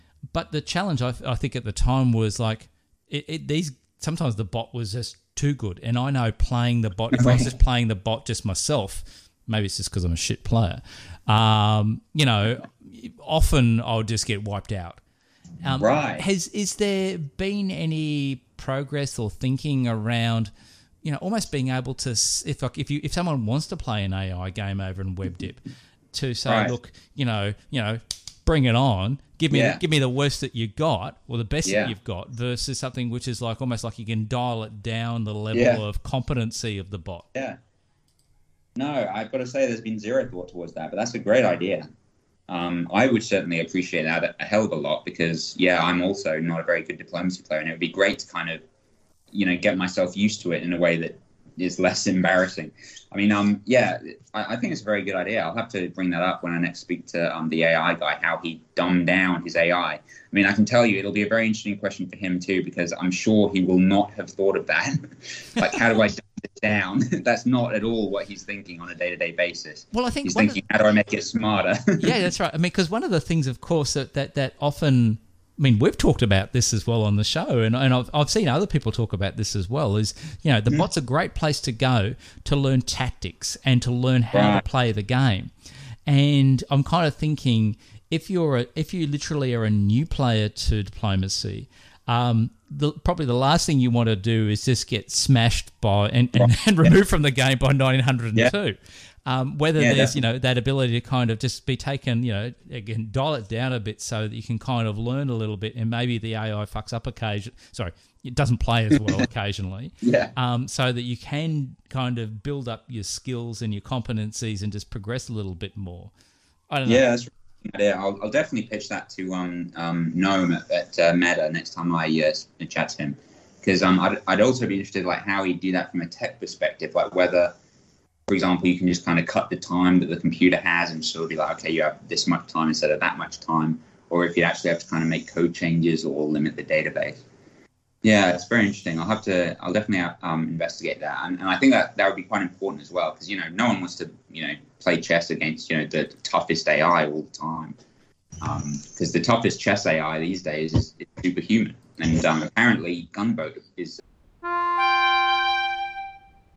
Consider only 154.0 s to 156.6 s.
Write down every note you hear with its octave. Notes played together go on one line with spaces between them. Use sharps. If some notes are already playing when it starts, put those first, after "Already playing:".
F4
G5